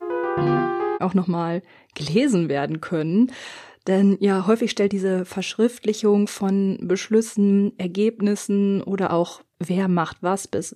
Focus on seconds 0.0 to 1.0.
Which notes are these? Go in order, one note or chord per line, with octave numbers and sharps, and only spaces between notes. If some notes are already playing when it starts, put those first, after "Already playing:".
Already playing: F4 G#4
B4
G4
D3 F3 B3 F4
G4
F4
G#4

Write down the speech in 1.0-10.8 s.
auch nochmal gelesen werden können. Denn ja, häufig stellt diese Verschriftlichung von Beschlüssen, Ergebnissen oder auch wer macht was bis